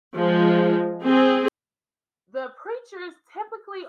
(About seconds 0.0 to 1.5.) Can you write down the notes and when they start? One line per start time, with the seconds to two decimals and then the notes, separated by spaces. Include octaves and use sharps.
0.15 F3 G#3
1.02 C4 G#4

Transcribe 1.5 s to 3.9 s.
the preachers typically